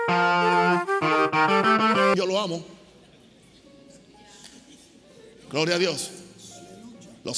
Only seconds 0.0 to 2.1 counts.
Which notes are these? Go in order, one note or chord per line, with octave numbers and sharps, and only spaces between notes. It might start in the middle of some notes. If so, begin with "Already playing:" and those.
Already playing: A#4
F3
A4
A#4
A4
F4
G4
D#3 F4
A4
G4
D#3 A#4
G3 A4
A3 G4
A3 A4
A#4
G3 C5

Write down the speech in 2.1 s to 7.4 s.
yo lo amo. Gloria a Dios. Los